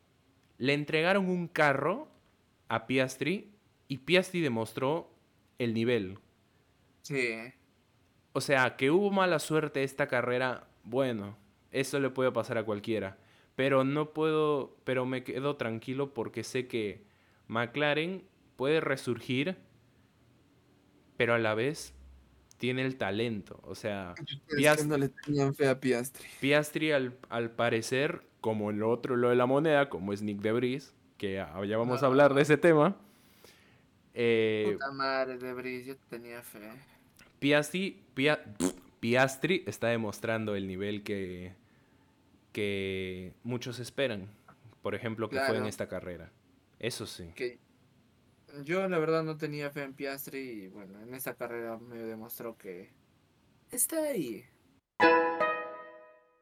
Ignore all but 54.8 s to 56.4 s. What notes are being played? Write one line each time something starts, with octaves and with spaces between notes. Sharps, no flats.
E4 B4 G#5 A5 B5
D#5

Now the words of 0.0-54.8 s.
le entregaron un carro a Piastri y Piastri demostró el nivel. Sí. O sea, que hubo mala suerte esta carrera, bueno, eso le puede pasar a cualquiera. Pero no puedo, pero me quedo tranquilo porque sé que McLaren puede resurgir, pero a la vez tiene el talento. O sea, Es Piast- que no le tenían fe a Piastri. Piastri al, al parecer, como en lo otro, lo de la moneda, como es Nick Debris, que ya vamos a No. hablar de ese tema. eh, Puta madre de Brice, yo tenía fe. Piastri, Pia- Piastri está demostrando el nivel que, que muchos esperan. Por ejemplo, que fue en esta carrera. Eso sí. Que yo la verdad no tenía fe en Piastri y bueno, en esta carrera me demostró que está ahí.